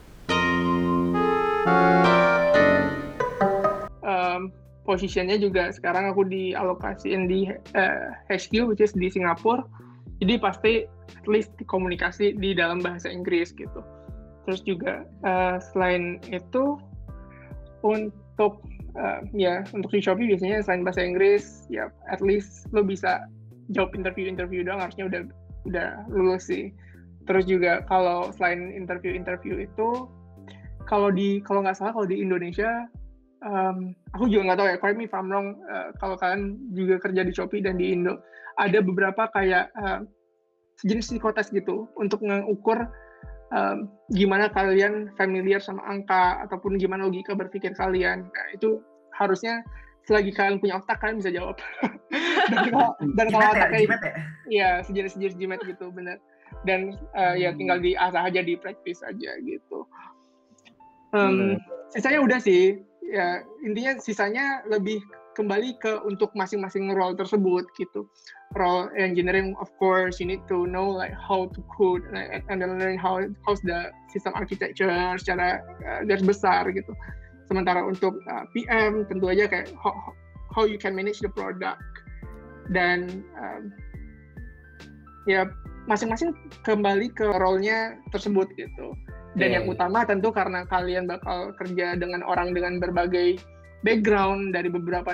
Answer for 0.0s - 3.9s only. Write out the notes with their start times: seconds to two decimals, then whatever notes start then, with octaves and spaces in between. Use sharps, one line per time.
0.29 F2 A#4 D#5 A#5 C6
1.14 G#4 A4
1.66 F3 C#4 F#4 F5
2.04 C4 A#4 D5 E5 G5 D6
2.54 F#1 D4 A4 D#5
3.20 B4
3.41 G3
3.64 D#4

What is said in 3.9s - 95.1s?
um, posisinya juga sekarang aku dialokasiin di uh, HQ which is di Singapura. Jadi pasti at least komunikasi di dalam bahasa Inggris gitu terus juga uh, selain itu untuk uh, ya untuk di Shopee biasanya selain bahasa Inggris ya at least lo bisa jawab interview-interview doang harusnya udah udah lulus sih. Terus juga kalau selain interview-interview itu kalau di kalau nggak salah kalau di Indonesia um, aku juga nggak tahu ya correct me if I'm wrong uh, kalau kalian juga kerja di Shopee dan di Indo ada beberapa kayak uh, sejenis psikotes gitu untuk mengukur um, gimana kalian familiar sama angka ataupun gimana logika berpikir kalian. Nah, itu harusnya selagi kalian punya otak kalian bisa jawab. dan kalau dan kalau ya, otaknya ya, ya sejenis sejenis jimat gitu benar. Dan uh, ya tinggal diasah aja di practice aja gitu. Um, sisanya udah sih ya intinya sisanya lebih kembali ke untuk masing-masing role tersebut gitu. Role engineering of course you need to know like how to code like, and then learn how how's the system architecture secara uh, garis besar gitu. Sementara untuk uh, PM tentu aja kayak how, how you can manage the product dan um, ya masing-masing kembali ke role-nya tersebut gitu. Dan yeah. yang utama tentu karena kalian bakal kerja dengan orang dengan berbagai background dari beberapa